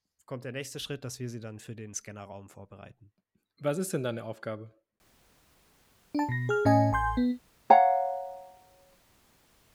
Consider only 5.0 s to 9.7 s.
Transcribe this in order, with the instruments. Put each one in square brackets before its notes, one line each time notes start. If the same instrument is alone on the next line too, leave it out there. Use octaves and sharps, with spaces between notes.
[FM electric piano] D4 A5
B2 A#6
G#4 F6
A2 C#4 D#5 G#5
A1 G#5 C6 G6
B3
[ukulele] C#5 F5 F#5 A#5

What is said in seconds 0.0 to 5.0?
kommt der nächste Schritt, dass wir sie dann für den Scannerraum vorbereiten. Was ist denn deine Aufgabe?